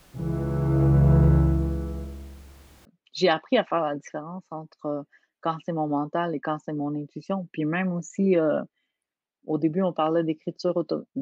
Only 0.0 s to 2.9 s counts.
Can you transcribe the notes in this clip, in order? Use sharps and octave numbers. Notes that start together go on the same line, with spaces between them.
C#2 E3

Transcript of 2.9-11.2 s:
j'ai appris à faire la différence entre quand c'est mon mental et quand c'est mon intuition. Puis même aussi, au début, on parlait d'écriture